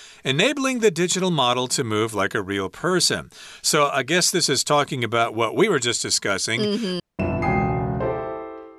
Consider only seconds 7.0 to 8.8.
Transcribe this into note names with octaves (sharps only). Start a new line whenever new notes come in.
G1 F2 B2 E5 E7
E1 C#2 G5 G#5 D#6 C7
E4 G4 A4 C5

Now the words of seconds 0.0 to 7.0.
enabling the digital model to move like a real person. So I guess this is talking about what we were just discussing mm -hmm.